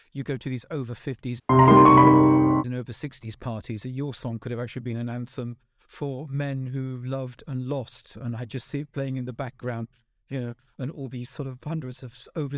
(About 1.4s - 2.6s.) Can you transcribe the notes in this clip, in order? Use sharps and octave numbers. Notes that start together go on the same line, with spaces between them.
C3 C6
A#5
D#3 G3 C6
C3 C#6
B5
D#3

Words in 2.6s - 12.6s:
and over sixties parties, that your song could have actually been an anthem for men who loved and lost. And I just see it playing in the background, you know, and all these sort of hundreds of over